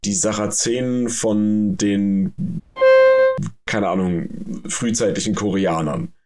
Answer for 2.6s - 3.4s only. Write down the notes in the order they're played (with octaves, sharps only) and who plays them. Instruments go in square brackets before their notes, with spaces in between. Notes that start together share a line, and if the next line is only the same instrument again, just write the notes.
[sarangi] C5